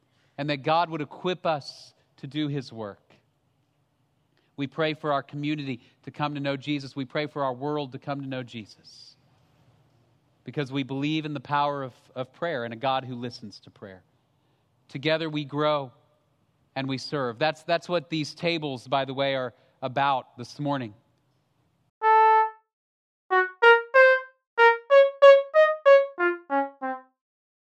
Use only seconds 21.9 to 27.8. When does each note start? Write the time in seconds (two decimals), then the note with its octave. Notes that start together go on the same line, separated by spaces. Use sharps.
22.03 A4
23.31 F#4
23.63 A#4
23.94 C5
24.58 A#4
24.91 C#5
25.22 C#5
25.55 D#5
25.86 C#5
26.19 F4
26.50 C#4
26.82 C4